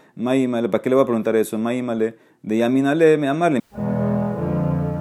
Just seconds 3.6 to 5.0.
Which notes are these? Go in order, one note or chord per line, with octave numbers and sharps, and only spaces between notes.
E2 B2 G#3 B3
F2 D3 F3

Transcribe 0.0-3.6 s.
¿para qué le voy a preguntar eso? Maímale, de Yaminale, me amarle,